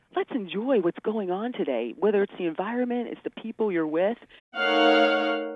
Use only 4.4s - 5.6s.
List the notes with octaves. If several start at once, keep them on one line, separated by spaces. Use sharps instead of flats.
A3 D#4 A#4 C#5 F5 F#5